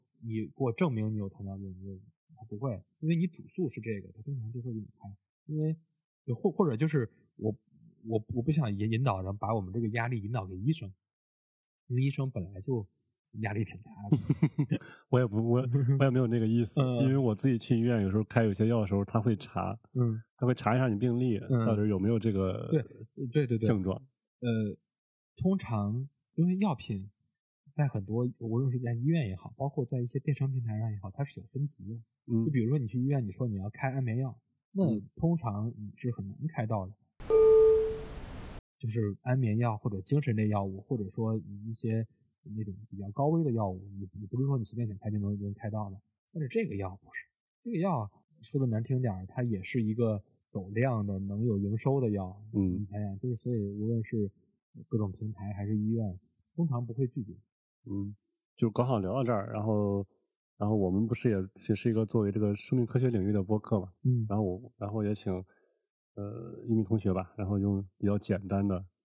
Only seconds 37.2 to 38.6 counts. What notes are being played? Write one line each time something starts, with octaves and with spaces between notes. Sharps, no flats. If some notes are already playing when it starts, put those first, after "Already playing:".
A4